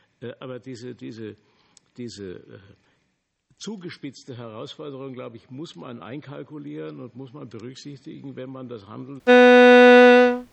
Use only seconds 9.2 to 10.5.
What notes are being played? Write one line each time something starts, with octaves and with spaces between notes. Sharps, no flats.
B3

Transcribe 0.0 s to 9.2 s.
Aber diese, diese, diese zugespitzte Herausforderung, glaube ich, muss man einkalkulieren und muss man berücksichtigen, wenn man das Handeln